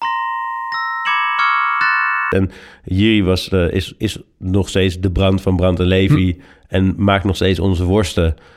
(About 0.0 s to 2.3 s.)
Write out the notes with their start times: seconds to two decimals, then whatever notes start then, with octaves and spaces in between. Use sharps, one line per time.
0.02 A#5 C6 A#6
0.72 E6 A#6
1.05 B5 D6 G#6 C#7 E7 F#7
1.38 C#6 D6 E6 F6 G#6 C#7
1.81 C6 F#6 A6 A#6 E7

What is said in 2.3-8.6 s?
En Jiri was, uh, is, is nog steeds de brand van Brand en Levi. Hm. En maakt nog steeds onze worsten.